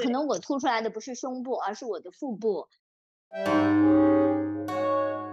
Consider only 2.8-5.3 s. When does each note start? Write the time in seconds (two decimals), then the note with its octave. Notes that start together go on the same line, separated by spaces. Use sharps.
3.34 G3 E5 G5
3.46 G#2
3.80 C#4 G4 G#4
4.49 C#3
4.68 G#3 F#4 C#5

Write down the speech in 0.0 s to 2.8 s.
可能我凸出来的不是胸部，而是我的腹部。